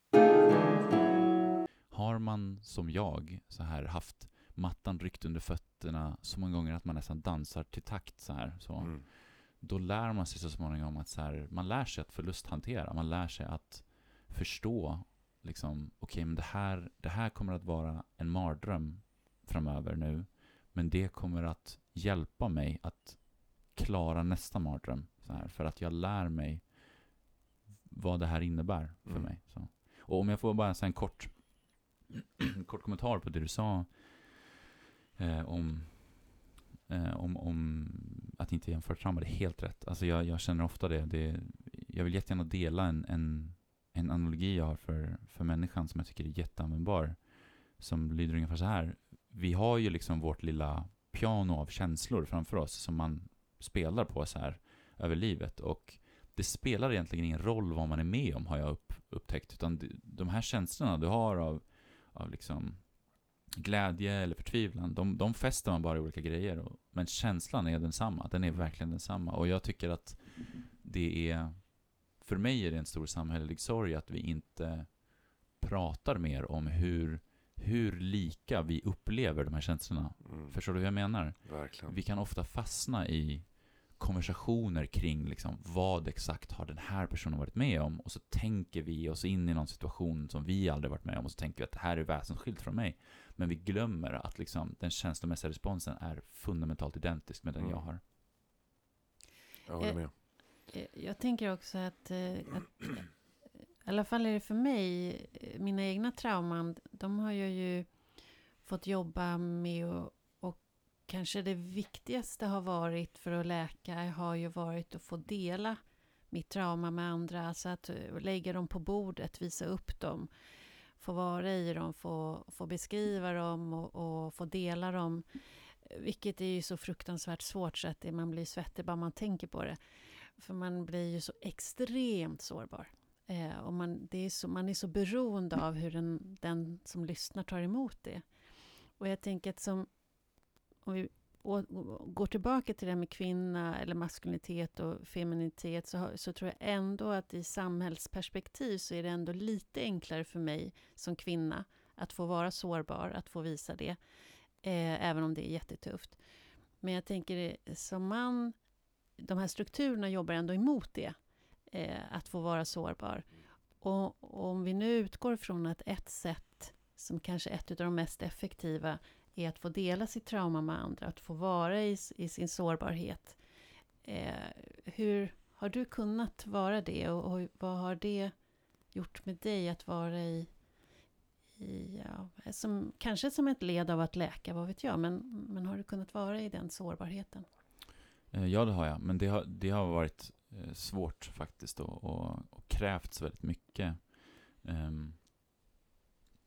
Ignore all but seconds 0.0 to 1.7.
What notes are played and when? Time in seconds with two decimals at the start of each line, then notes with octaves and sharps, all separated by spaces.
0.13 C3 D#3 A3 D#4 F4 G#4
0.49 D3 E3 G#3
0.91 F#3 E4